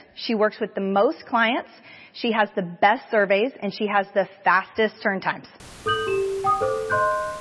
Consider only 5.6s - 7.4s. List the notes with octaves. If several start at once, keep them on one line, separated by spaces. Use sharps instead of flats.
A4 D#6 G6 F#7
G4 E7
G5 D#6
A4 C5 D6
D#5 C6 F#6 G6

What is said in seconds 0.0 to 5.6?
She works with the most clients. She has the best surveys, and she has the fastest turn times.